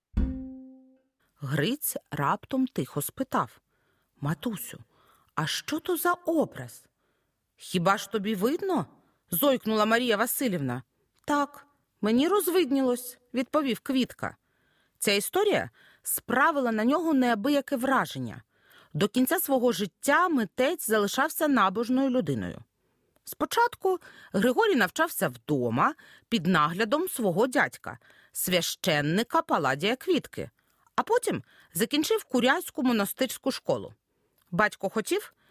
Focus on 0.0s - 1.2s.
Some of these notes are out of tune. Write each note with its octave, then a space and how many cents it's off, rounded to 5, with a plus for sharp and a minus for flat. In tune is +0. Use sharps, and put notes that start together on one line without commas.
C4 +0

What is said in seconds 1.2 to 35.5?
Гриць раптом тихо спитав Матусю, а що то за образ? Хіба ж тобі видно? Зойкнула Марія Васильівна. Так, мені розвиднілось, відповів Квітка. Ця історія справила на нього неабияке враження. До кінця свого життя митець залишався набожною людиною. Спочатку Григорій навчався вдома під наглядом свого дядька, священника Паладія Квітки, а потім закінчив Куряську монастирську школу. Батько хотів,